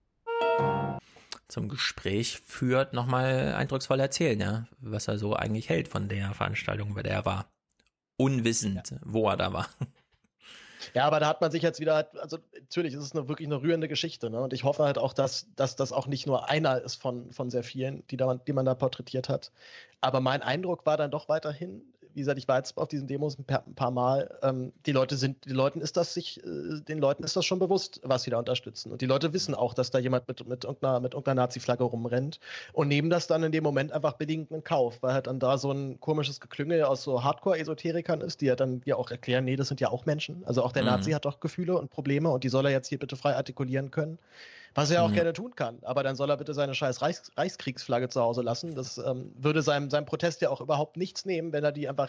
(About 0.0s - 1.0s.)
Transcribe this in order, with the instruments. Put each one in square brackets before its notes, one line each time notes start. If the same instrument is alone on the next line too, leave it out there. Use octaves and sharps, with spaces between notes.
[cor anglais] A#4
[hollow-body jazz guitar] E5
C#2 G2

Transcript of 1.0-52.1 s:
zum Gespräch führt, nochmal eindrucksvoll erzählen, ja, was er so eigentlich hält von der Veranstaltung, bei der er war. Unwissend, wo er da war. Ja, aber da hat man sich jetzt wieder, also natürlich ist es eine, wirklich eine rührende Geschichte, ne? Und ich hoffe halt auch, dass, dass das auch nicht nur einer ist von, von sehr vielen, die, da, die man da porträtiert hat. Aber mein Eindruck war dann doch weiterhin, wie gesagt, ich war jetzt auf diesen Demos ein paar, ein paar Mal, ähm, die Leute sind, die Leuten ist das sich, äh, den Leuten ist das schon bewusst, was sie da unterstützen. Und die Leute wissen auch, dass da jemand mit, mit irgendeiner, mit irgendeiner Nazi-Flagge rumrennt und nehmen das dann in dem Moment einfach billigend in Kauf, weil halt dann da so ein komisches Geklüngel aus so Hardcore-Esoterikern ist, die ja dann ja auch erklären, nee, das sind ja auch Menschen. Also auch der Mhm. Nazi hat doch Gefühle und Probleme und die soll er jetzt hier bitte frei artikulieren können. Was er auch Mhm. gerne tun kann. Aber dann soll er bitte seine scheiß Reichs Reichskriegsflagge zu Hause lassen. Das ähm, würde seinem, seinem Protest ja auch überhaupt nichts nehmen, wenn er die einfach